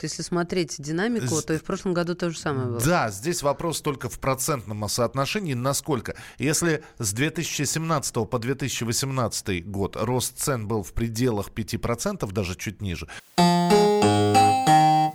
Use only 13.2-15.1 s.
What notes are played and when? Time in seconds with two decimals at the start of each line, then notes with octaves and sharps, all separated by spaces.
13.38 F3
13.70 G#3
14.02 G#2
14.35 C4
14.67 D#3